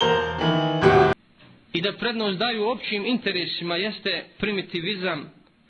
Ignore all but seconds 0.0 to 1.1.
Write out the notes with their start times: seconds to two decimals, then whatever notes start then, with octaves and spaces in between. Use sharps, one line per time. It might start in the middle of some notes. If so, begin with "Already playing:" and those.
0.01 E1 A#4 C5 A#5 G7
0.38 D#3 E3
0.81 D#1 C2 A2 F#4 G4